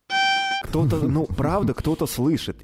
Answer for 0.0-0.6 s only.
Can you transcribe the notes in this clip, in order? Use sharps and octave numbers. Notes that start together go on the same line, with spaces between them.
G5